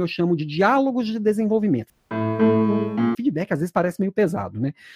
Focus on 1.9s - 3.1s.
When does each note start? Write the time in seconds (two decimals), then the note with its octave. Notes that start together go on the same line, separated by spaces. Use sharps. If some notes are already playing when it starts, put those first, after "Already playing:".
2.11 A2
2.39 A2 A3
2.68 G#3
2.98 A#2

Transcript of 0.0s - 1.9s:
eu chamo de diálogos de desenvolvimento.